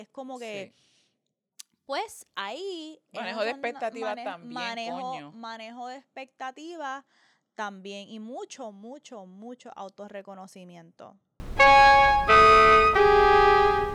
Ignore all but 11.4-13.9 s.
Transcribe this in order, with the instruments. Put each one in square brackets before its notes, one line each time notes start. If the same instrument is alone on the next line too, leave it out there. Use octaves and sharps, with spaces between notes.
[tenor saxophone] C#5 [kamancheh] G#5
[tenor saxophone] A3 [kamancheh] D#6
[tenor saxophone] G4 [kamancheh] G#4